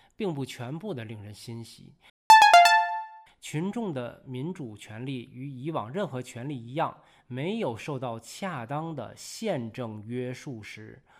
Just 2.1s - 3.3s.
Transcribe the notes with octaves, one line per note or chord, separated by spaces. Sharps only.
A5
G#5
F5
A5